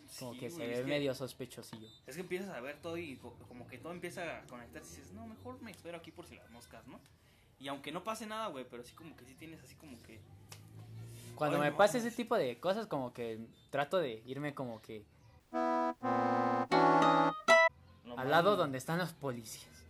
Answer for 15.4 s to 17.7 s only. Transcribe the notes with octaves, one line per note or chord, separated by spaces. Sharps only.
B3 E4
A#2 B3 C4
E3 C#4 D4 F#4
D#5
E5 B5